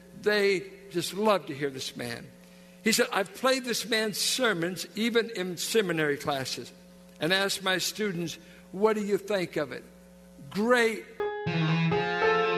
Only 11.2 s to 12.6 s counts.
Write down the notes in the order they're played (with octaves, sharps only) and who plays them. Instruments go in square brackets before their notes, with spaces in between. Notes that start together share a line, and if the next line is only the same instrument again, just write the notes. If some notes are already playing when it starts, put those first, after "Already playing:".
Already playing: [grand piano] G#4
[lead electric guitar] F3
E3
D#3
E3
[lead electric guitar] F3 [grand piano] G#4
[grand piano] A4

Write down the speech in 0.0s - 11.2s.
they just love to hear this man. He said, I've played this man's sermons even in seminary classes and asked my students, what do you think of it? Great,